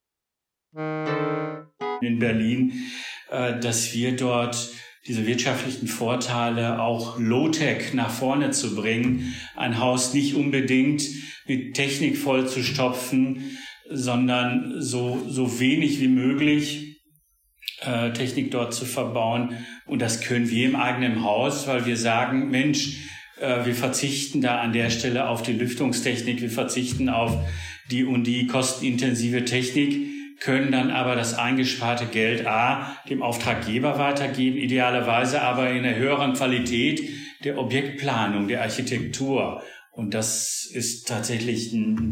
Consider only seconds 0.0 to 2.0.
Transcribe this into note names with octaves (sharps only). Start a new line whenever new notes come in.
D#3
D3 A4 C5
B3 G#4